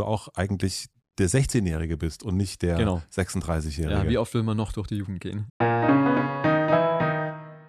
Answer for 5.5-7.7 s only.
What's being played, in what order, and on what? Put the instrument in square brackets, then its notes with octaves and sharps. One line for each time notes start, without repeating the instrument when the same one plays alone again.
[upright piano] A#2 A#3
D#4
C#3 C#4
B3
C#3 C#4
D#3 D#4
D#4
E3 E4
D#3 D#4